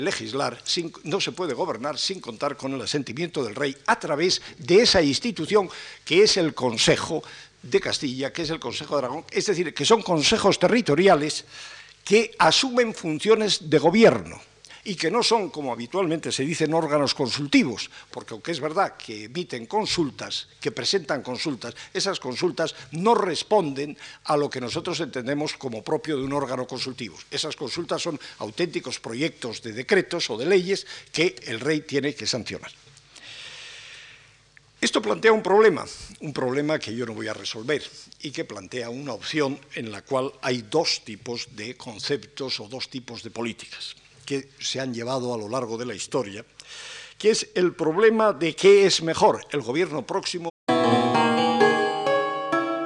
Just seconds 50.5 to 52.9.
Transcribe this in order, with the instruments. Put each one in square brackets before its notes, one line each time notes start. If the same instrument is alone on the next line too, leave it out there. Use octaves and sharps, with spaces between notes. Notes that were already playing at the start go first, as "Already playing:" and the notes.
[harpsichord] B2 [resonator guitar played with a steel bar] E4
[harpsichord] A#2
B2
[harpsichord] D#3 [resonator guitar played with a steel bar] A#3
[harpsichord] E3
[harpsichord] D#3 [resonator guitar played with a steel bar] G#4
[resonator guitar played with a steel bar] C#5
E4